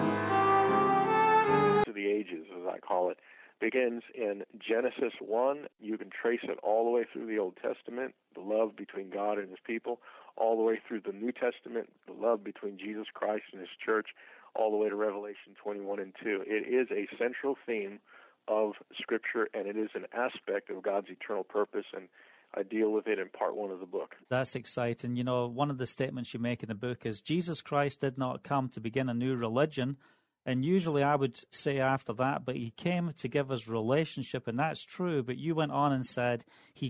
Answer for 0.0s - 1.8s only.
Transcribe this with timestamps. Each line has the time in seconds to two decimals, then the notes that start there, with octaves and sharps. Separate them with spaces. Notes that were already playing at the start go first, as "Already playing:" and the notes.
Already playing: G#2 D#3 G#3 B3 E4
0.29 G4
0.67 C#3 F3 G#3 C4 D#4 G4
1.08 A4
1.48 D2 D3 G3 B3 D4 G#4